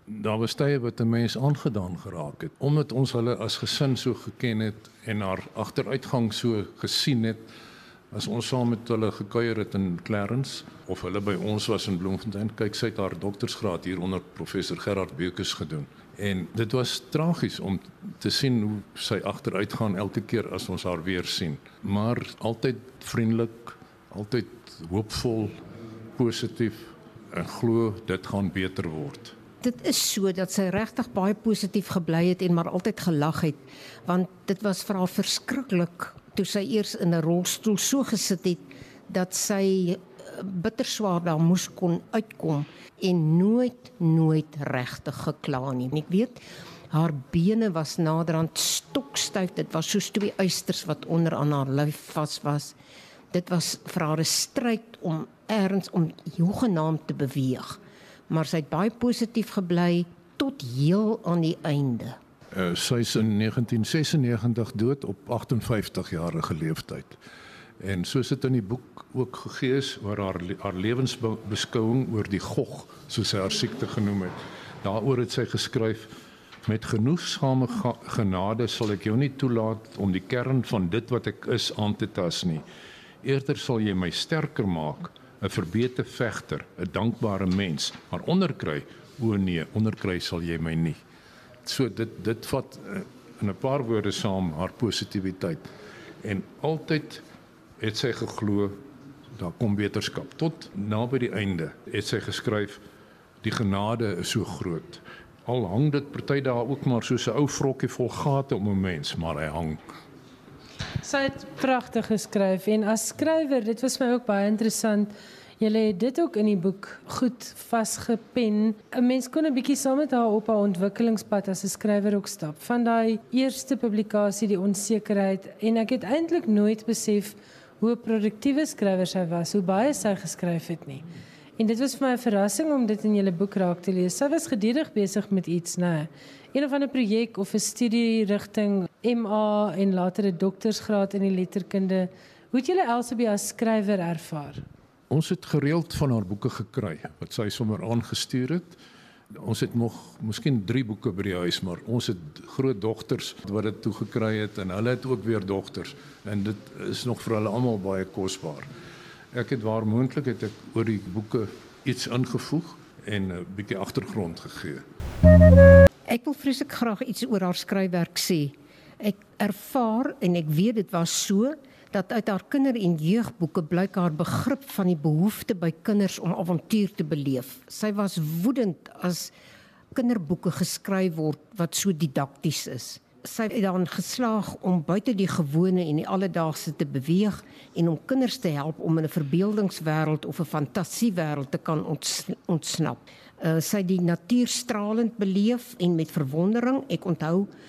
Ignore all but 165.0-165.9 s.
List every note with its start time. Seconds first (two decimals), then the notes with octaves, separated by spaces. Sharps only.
165.23 F2 D#5
165.40 D#5
165.51 C5
165.56 C#5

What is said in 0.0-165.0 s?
Daar was tye wat 'n mens aangedaan geraak het omdat ons hulle as gesin so geken het en haar agteruitgang so gesien het. As ons saam met hulle gekuier het in Clarence of hulle by ons was in Bloemfontein, kyk sy het haar doktorsgraad hier onder professor Gerard Beukes gedoen. En dit was tragies om te sien hoe sy agteruitgaan elke keer as ons haar weer sien. Maar altyd vriendelik, altyd hoopvol, positief en glo dit gaan beter word. Dit is so dat sy regtig baie positief gebly het en maar altyd gelag het want dit was vir haar verskriklik toe sy eers in 'n rolstoel so gesit het dat sy eh, bitter swaar daar moes kon uitkom en nooit nooit regtig gekla nie. Ek weet haar bene was naderhand stokstyf. Dit was soos twee uisters wat onder aan haar lyf vas was dit was vir haar 'n stryd om ergens om hoegenaamd te beweeg. Maar sy het baie positief gebly tot heel aan die einde. Uh, sy is in 1996 dood op 58 jarige leeftyd. En soos dit in die boek ook gegee is oor haar haar lewensbeskouing oor die gog, soos sy haar siekte genoem het. Daaroor het sy geskryf: Met genoegsame genade sal ek jou nie toelaat om die kern van dit wat ek is aan te tas nie. Eerder sal jy my sterker maak, 'n verbeter vegter, 'n dankbare mens, maar onderkry, o nee, onderkry sal jy my nie. So dit dit vat uh, in 'n paar woorde saam haar positiwiteit. en altyd het sy geglo daar kom beterskap tot naby die einde het sy geskryf die genade is so groot al hang dit party daar ook maar soos 'n ou vrokkie vol gate om 'n mens maar hy hang sy het pragtig geskryf en as skrywer dit was my ook baie interessant Julle het dit ook in die boek goed vasgepen. 'n Mens kon 'n bietjie saam met haar op haar ontwikkelingspad as 'n skrywer ook stap. Van daai eerste publikasie, die onsekerheid en ek het eintlik nooit besef hoe produktiewe skrywer sy was, hoe baie sy geskryf het nie. En dit was vir my 'n verrassing om dit in julle boek raak te lees. Sy was gedurig besig met iets, né? Een of ander projek of 'n studie rigting MA en later 'n doktorsgraad in die letterkunde. Hoe het julle Elsabie as skrywer ervaar? Ons het gereeld van haar boeke gekry wat sy sommer aangestuur het. Ons het nog miskien 3 boeke by die huis, maar ons het groot dogters wat dit toe gekry het en hulle het ook weer dogters en dit is nog vir hulle almal baie kosbaar. Ek het waar moontlik het ek oor die boeke iets ingevoeg en 'n bietjie agtergrond gegee.